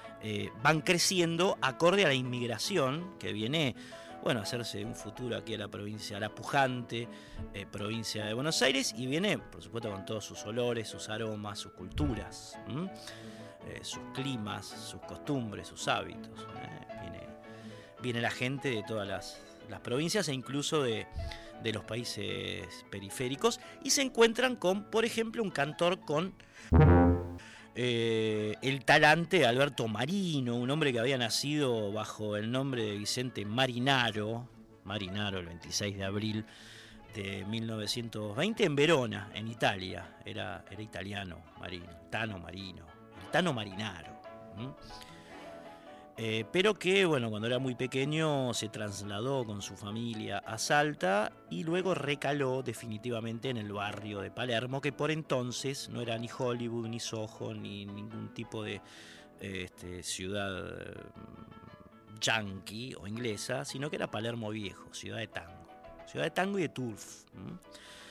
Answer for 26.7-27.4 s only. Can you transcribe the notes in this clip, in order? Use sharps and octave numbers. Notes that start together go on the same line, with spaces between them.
E2
D#3
F2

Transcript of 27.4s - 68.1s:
el talante Alberto Marino, un hombre que había nacido bajo el nombre de Vicente Marinaro, Marinaro el 26 de abril de 1920 en Verona, en Italia. Era, era italiano, Marino, Tano Marino, Tano Marinaro. Eh, pero que, bueno, cuando era muy pequeño se trasladó con su familia a Salta y luego recaló definitivamente en el barrio de Palermo, que por entonces no era ni Hollywood, ni Soho, ni ningún tipo de este, ciudad mm, yankee o inglesa, sino que era Palermo Viejo, ciudad de tango. Ciudad de tango y de turf.